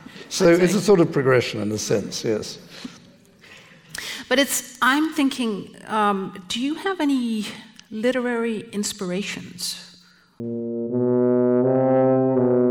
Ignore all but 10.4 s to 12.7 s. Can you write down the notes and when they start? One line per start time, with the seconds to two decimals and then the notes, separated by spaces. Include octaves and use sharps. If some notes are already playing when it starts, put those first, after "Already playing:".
Already playing: A#2
10.90 B2
11.63 C3
12.36 B2